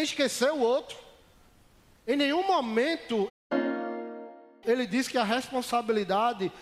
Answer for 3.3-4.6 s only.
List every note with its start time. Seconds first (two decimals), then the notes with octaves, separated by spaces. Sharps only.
3.51 A#3 C#4 D#4 F4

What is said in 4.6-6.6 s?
ele diz que a responsabilidade